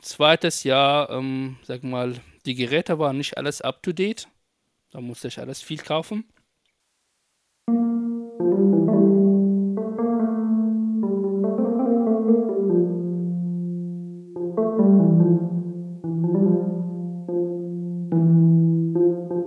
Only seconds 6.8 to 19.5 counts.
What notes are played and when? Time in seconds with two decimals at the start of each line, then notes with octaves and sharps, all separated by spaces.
7.68 A#3
8.40 F3
8.52 G3
8.73 E3
8.88 A3
8.93 G3
9.77 A3
9.98 A#3
10.20 A3
11.03 G3
11.24 G3
11.44 A3
11.58 C4
11.65 A#3
11.79 C4
11.86 A#3
12.07 A3
12.28 A#3
12.49 G3
12.69 F3
14.36 F3
14.57 A3
14.79 G3
14.99 E3
15.20 F3
16.04 E3
16.24 F3
16.35 G3
16.46 F3
17.28 F3
18.12 E3
18.95 F3
19.31 F3